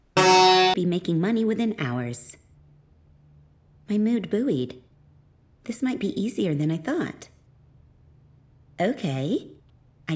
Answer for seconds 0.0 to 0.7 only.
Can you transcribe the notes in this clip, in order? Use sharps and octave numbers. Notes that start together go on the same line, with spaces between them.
F#3